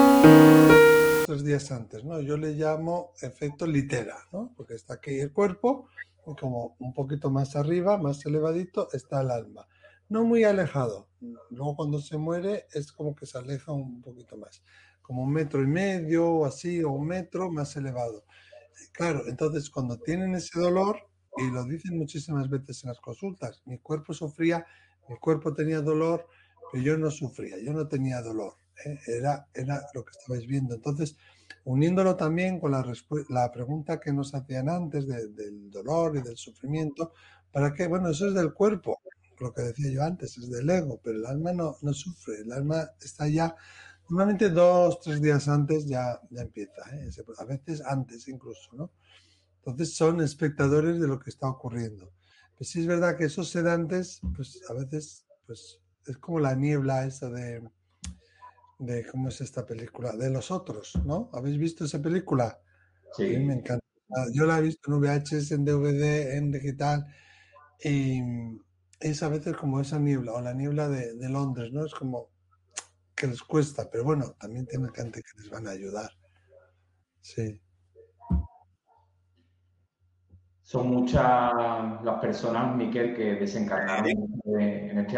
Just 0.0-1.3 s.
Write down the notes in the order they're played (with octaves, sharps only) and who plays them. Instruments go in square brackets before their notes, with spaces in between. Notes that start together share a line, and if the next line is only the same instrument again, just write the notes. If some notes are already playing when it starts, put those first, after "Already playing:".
Already playing: [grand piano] B3 C#4
D#3
A#4